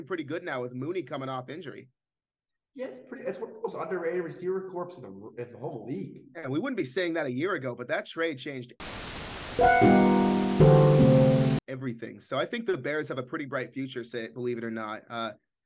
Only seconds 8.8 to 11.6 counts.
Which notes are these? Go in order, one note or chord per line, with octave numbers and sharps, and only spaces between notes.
B4 F5 F#5
G3 B3 D#4 F4 G4
D3 E3 F#4 G4 A4 C5
C3 A3 C4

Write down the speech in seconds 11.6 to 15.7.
everything. So I think the Bears have a pretty bright future. Say, believe it or not. Uh,